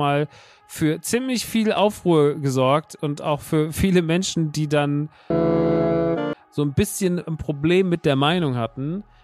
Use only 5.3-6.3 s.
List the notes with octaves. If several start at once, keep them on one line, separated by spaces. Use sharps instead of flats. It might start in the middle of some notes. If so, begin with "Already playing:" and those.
Already playing: D2 C#3 E3
D3 F3 A#3 D4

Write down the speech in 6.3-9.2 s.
so ein bisschen ein Problem mit der Meinung hatten.